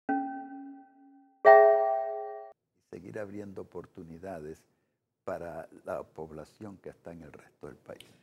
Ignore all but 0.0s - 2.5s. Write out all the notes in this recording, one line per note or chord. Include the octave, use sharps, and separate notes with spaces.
C#4
G#4 C#5 E5 G5 A#5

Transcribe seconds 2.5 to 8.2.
seguir abriendo oportunidades para la población que está en el resto del país.